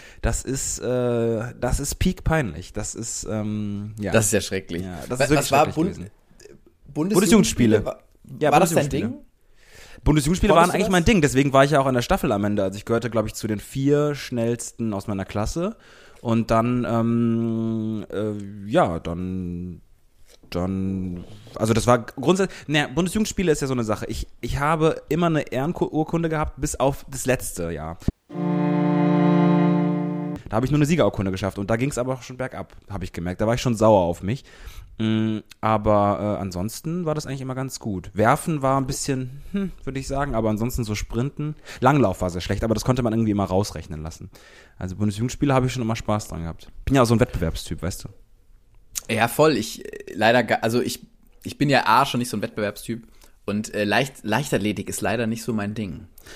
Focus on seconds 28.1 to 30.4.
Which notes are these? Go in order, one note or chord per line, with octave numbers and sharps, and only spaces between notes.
D3 F3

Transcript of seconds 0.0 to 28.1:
das ist, äh, das ist peak peinlich. Das ist, ähm, ja. Das ist ja schrecklich. ja, das Was- ist wirklich was war schrecklich Bund gewesen. Bundesjugendspiele? War, Ja, war das dein Bundesjugendspiele. Ding? Bundesjugendspiele waren eigentlich das? mein Ding, deswegen war ich ja auch in der Staffel am Ende. Also ich gehörte, glaube ich, zu den vier schnellsten aus meiner Klasse. Und dann, ähm, äh, ja, dann, dann, also das war grundsätzlich, naja, Bundesjugendspiele ist ja so eine Sache. Ich, ich habe immer eine Ehrenurkunde gehabt, bis auf das letzte Jahr.